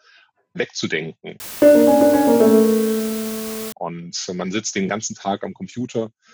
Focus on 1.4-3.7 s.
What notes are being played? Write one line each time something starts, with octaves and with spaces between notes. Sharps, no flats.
D4
A#3
C#4
D4
C#4
A#3
A3